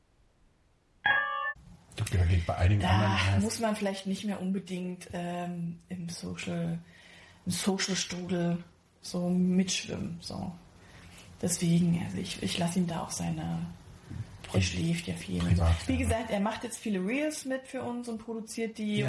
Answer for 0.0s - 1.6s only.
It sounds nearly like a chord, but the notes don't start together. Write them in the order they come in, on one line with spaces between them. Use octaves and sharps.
G#5 C#5 D5